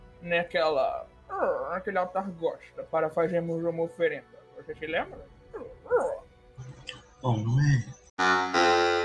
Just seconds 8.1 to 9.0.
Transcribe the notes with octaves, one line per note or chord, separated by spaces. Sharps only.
F#2
F2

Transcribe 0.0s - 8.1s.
naquela ah, aquele altar gosta para fazermos uma oferenda. Você se lembra? Bom, não é